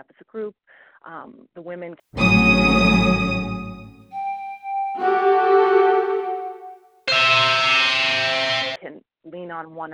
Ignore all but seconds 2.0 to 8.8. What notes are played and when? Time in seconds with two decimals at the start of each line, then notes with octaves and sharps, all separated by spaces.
2.15 G#1 A2 F#3 C#4 D#6
4.12 G5
4.99 F#4 G4 A4 F#5
7.08 C5 E5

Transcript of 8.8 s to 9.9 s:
can lean on one